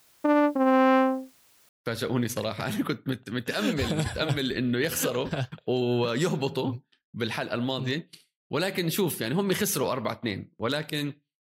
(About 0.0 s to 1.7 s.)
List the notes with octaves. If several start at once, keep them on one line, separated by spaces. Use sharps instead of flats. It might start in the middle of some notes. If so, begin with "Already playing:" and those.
D4
C4